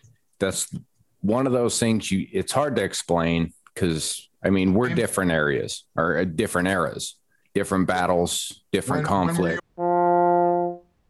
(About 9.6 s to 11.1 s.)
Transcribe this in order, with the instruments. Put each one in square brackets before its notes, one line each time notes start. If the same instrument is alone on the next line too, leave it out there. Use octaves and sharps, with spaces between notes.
[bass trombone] F3